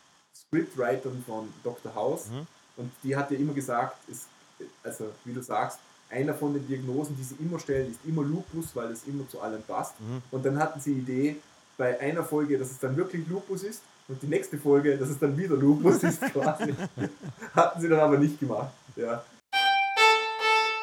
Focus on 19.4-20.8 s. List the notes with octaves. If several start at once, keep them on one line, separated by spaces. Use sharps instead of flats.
G5
A4
A4